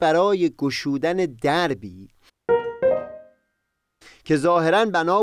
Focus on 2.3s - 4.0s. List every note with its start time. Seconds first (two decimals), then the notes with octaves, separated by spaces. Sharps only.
2.49 A#4
2.82 C5
2.91 D#5